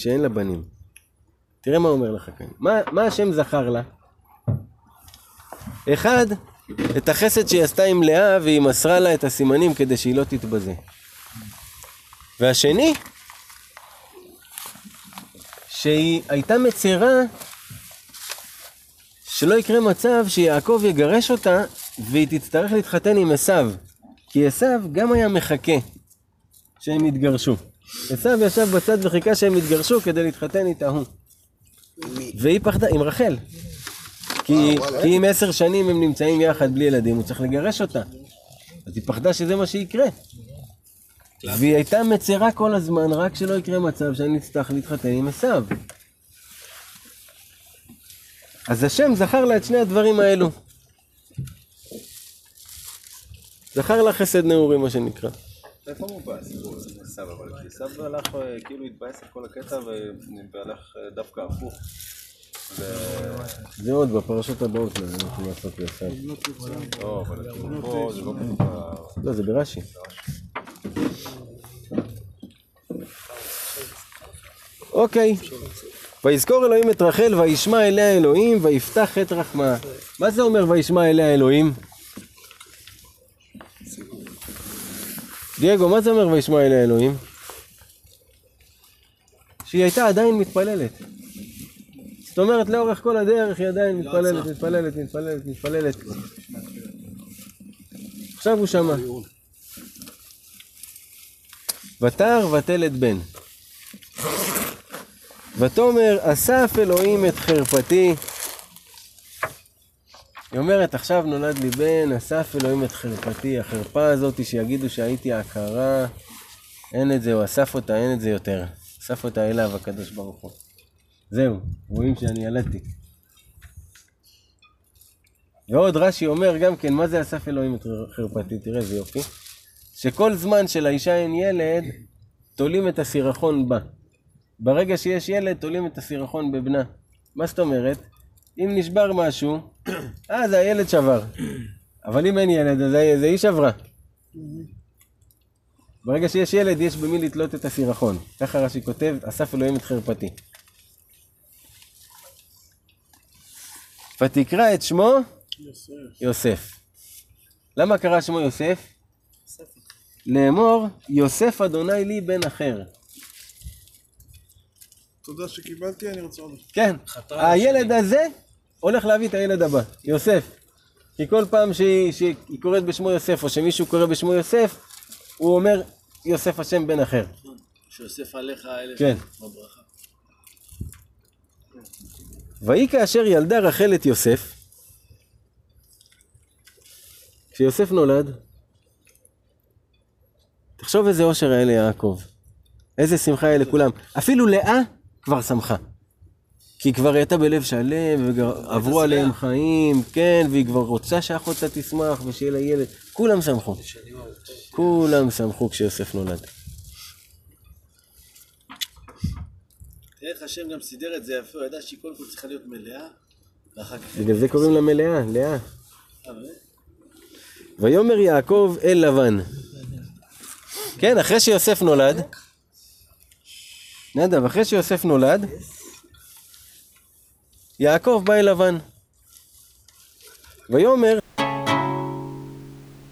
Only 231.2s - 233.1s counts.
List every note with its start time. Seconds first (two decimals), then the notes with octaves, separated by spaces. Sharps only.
231.38 C#3 G#4 A4 C#5 E5
231.67 C#3 F#3 G#3 E4 F#4 E5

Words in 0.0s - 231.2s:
שאין לה בנים. תראה מה אומר לך כאן. מה, מה השם זכר לה? אחד, את החסד שהיא עשתה עם לאה והיא מסרה לה את הסימנים כדי שהיא לא תתבזה. והשני, שהיא הייתה מצרה שלא יקרה מצב שיעקב יגרש אותה והיא תצטרך להתחתן עם עשיו. כי עשיו גם היה מחכה שהם יתגרשו. עשיו ישב בצד וחיכה שהם יתגרשו כדי להתחתן איתה הוא. והיא פחדה, עם רחל. כי. כי אם עשר שנים הם נמצאים יחד בלי ילדים, הוא צריך לגרש אותה. אז היא פחדה שזה מה שיקרה. והיא הייתה מצרה כל הזמן, רק שלא יקרה מצב שאני אצטרך להתחתן עם עשיו. אז השם זכר לה את שני הדברים האלו. זכר לה חסד נעורים, מה שנקרא. איפה מובא הסיפור הזה מעשיו? אבל כי עשיו הלך, אה, כאילו התבאס על כל הקטע והלך אה, דווקא הפוך. זה עוד בפרשות הבאות, לא, אנחנו נעסוק בעשיו. לא, אבל כאילו פה זה לא כתוב לא, זה ברש"י. אוקיי. ויזכור אלוהים את רחל וישמע אליה אלוהים ויפתח את רחמה. מה זה אומר וישמע אליה אלוהים? דייגו, מה זה אומר וישמע אליה אלוהים? שהיא הייתה עדיין מתפללת. זאת אומרת, לאורך כל הדרך היא עדיין מתפללת, מתפללת, מתפללת, מתפללת. עכשיו הוא שמע. ותר ותלד בן. ותאמר אסף אלוהים את חרפתי. היא אומרת עכשיו נולד לי בן, אסף אלוהים את חרפתי, החרפה הזאת שיגידו שהייתי עקרה, אין את זה, הוא אסף אותה, אין את זה יותר. אסף אותה אליו הקדוש ברוך הוא. זהו, רואים שאני ילדתי. ועוד רש"י אומר גם כן, מה זה אסף אלוהים את חרפתי? תראה איזה יופי. שכל זמן שלאישה אין ילד, תולים את הסירחון בה. ברגע שיש ילד, תולים את הסירחון בבנה. מה זאת אומרת? אם נשבר משהו, אה, זה הילד שבר. אבל אם אין ילד, אז זה זה היא שברה. ברגע שיש ילד, יש במי לתלות את הסירחון. ככה רש"י כותב, אסף אלוהים את חרפתי. ותקרא את שמו יוסף. למה קרא שמו יוסף? לאמור, יוסף אדוני לי בן אחר. תודה שקיבלתי, אני רוצה עוד. כן, הילד הזה הולך להביא את הילד הבא, יוסף. כי כל פעם שהיא, שהיא קוראת בשמו יוסף, או שמישהו קורא בשמו יוסף, הוא אומר יוסף השם בן אחר. שיוסף עליך אלה כן. בברכה. ויהי כאשר ילדה רחל את יוסף, כשיוסף נולד, תחשוב איזה אושר היה ליעקב, איזה שמחה היה לכולם. אפילו לאה כבר שמחה. כי היא כבר הייתה בלב שלם, ועברו עליהם חיים, כן, והיא כבר רוצה שאחותה תשמח ושיהיה לה ילד. כולם שמחו. כולם שמחו כשיוסף נולד. תראה איך השם גם סידר את זה יפה, הוא ידע שהיא קודם כל צריכה להיות מלאה, ואחר כך... בגלל זה קוראים לה מלאה, לאה. אה? ויאמר יעקב אל לבן. כן, אחרי שיוסף נולד, נדב, אחרי שיוסף נולד, יעקב בא אל לבן. ויאמר